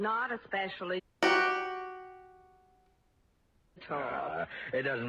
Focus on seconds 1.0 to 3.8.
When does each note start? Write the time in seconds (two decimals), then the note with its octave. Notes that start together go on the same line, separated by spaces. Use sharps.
1.23 F#4 G4